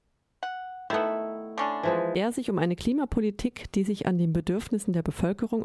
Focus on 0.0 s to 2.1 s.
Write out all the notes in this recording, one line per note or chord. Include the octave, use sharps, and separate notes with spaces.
F#5
D#3 A3 B3 E4
D3 C#4 D4
E3 F3 G#3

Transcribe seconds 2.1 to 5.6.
er sich um eine Klimapolitik, die sich an den Bedürfnissen der Bevölkerung